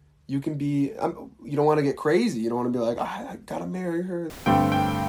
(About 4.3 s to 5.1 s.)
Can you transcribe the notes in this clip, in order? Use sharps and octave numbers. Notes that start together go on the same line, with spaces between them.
G2 D3 A3 C4 G5
G5